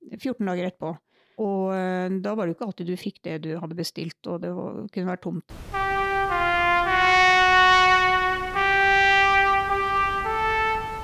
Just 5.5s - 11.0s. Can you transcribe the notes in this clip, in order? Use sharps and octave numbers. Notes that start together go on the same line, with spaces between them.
G4
F4
F#4
G4
G4
A4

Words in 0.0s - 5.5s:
14 dager etterpå. Og eh, da var det jo ikke alltid du fikk det du hadde bestilt, og det var, kunne være tomt.